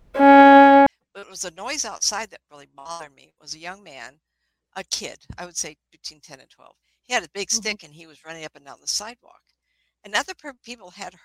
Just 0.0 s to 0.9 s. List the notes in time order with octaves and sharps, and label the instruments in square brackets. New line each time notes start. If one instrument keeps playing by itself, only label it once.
[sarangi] C#4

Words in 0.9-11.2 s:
but it was a noise outside that really bothered me. It was a young man, a kid. I would say between ten and twelve. He had a big mm-hmm. stick, and he was running up and down the sidewalk. and other people had